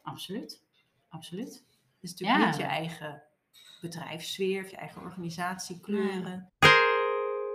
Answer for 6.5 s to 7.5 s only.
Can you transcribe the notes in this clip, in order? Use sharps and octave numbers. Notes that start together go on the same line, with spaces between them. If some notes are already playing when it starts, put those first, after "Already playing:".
G#4 A#4 C5